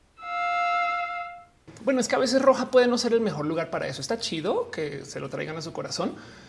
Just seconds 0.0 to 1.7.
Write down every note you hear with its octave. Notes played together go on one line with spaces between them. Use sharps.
F5 E6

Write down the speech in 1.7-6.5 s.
bueno, es que a veces roja puede no ser el mejor lugar para eso. Está chido que se lo traigan a su corazón,